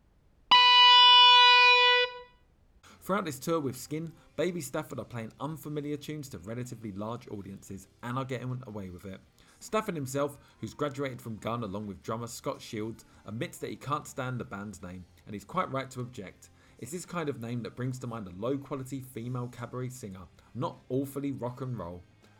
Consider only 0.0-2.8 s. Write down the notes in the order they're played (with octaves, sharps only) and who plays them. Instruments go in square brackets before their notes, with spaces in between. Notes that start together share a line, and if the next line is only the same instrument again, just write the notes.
[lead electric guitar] B4 B5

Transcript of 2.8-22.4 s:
Throughout this tour with Skin, Baby Stafford are playing unfamiliar tunes to relatively large audiences and are getting away with it. Stafford himself, who's graduated from Gun along with drummer Scott Shields, admits that he can't stand the band's name, and he's quite right to object. It's this kind of name that brings to mind a low quality female cabaret singer, not awfully rock and roll.